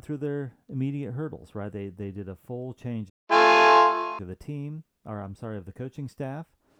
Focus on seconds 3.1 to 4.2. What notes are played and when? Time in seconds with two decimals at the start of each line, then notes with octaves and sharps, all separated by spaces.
3.32 A3 F4 G#5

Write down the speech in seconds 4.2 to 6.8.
of the team, or I'm sorry, of the coaching staff.